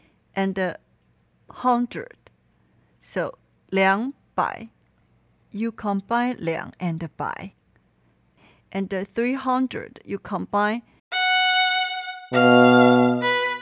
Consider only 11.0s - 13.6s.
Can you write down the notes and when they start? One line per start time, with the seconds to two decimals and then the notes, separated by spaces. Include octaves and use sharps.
11.12 F#5
12.34 B2 F5
13.22 B4